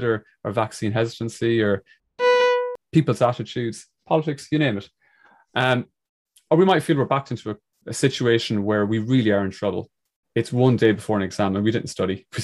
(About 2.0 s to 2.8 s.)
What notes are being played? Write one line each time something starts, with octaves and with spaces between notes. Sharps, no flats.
B4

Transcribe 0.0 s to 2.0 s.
or or vaccine hesitancy or